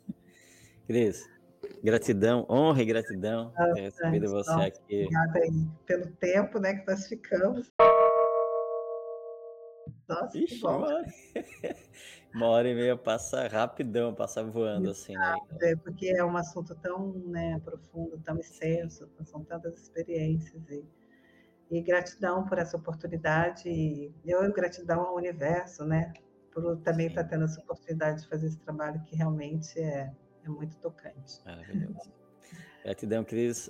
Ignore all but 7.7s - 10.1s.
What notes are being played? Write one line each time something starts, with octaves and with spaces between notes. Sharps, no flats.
A#4 D#5 E5 C#6